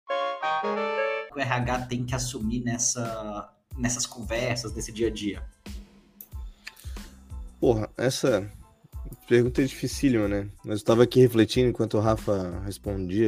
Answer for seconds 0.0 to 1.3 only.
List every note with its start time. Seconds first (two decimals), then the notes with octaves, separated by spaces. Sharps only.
0.10 C#5 F5 C6 C#6
0.43 D#5 G5 A#5 C#6
0.63 G#3 G#4 A#4 C#5
0.76 A4 D5
0.98 C#5